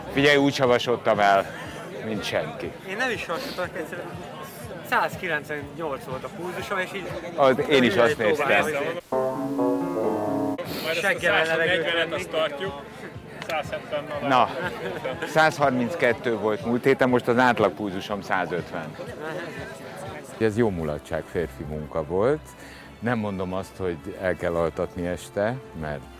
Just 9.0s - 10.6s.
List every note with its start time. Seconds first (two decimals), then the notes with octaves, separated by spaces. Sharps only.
9.12 C3 A3
9.35 C#3
9.58 B2 C#4
9.81 F3
9.95 A2
10.03 G#2 A3
10.27 C#3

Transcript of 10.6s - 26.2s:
Seggel 140-et levegőt azt tartjuk. 170 alá. Na, 132 volt múlt héten, most az átlagpulzusom 150. Ez jó mulatság férfi munka volt. Nem mondom azt, hogy el kell altatni este, mert,